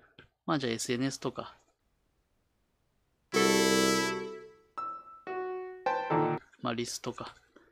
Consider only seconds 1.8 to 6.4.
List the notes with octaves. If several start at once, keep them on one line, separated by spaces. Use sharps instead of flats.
C2 E4 F#4 A4
E6
F#4
B4 C5 G5 A5
A#2 D3 D#3 A4